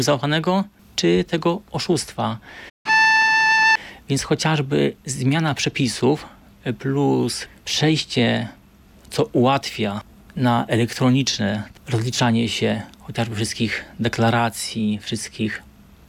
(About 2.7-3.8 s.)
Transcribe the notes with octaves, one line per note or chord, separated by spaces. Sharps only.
A5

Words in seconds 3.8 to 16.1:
Więc chociażby zmiana przepisów plus przejście, co ułatwia na elektroniczne rozliczanie się chociażby wszystkich deklaracji, wszystkich